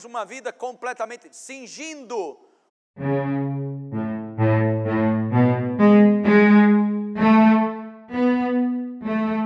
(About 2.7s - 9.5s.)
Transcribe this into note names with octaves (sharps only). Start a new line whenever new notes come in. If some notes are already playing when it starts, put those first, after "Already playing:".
C#3
A2
A2
A2
B2
G#3
G#3
A3
B3
A3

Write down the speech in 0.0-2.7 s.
uma vida completamente cingindo,